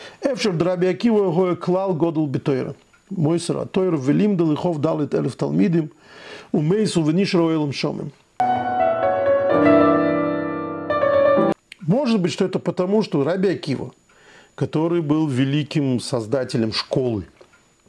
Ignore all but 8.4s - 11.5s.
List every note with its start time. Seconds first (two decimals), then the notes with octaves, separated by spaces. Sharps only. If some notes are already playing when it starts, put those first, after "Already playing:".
Already playing: B2 F#5
8.56 F#5
8.80 E5
9.03 C#5
9.26 C#5
9.49 G2 E3 A#3 E4 D5
9.65 E5
9.80 D5
10.90 D5
11.02 C#5
11.13 C#5
11.25 D5
11.37 E3 G3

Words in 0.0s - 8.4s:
эфшер драби акива клал годл битойра– Мойсер Атойр Велим Далихов Далит Элев Талмидим Умейсу Венишро Элем Шомим.